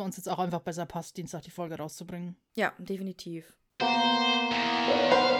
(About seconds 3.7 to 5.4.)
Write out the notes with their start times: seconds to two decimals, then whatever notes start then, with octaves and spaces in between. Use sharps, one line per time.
3.81 A#3 B3 C5
4.52 E2 E3
4.88 B4 C#5 D5
5.12 B4 C5 F5 F#5 B5